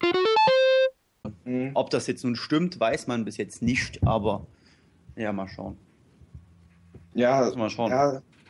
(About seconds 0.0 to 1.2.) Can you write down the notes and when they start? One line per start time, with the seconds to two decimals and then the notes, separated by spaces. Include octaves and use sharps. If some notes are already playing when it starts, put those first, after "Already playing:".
0.03 F4
0.14 F#4
0.25 A4
0.36 A5
0.47 C5